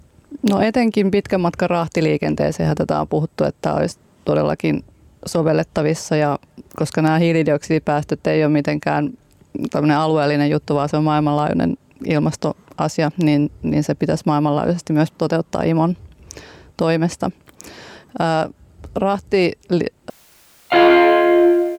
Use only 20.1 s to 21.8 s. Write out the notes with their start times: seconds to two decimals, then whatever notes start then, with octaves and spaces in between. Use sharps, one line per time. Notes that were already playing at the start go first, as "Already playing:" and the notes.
20.72 F4 D#5 F5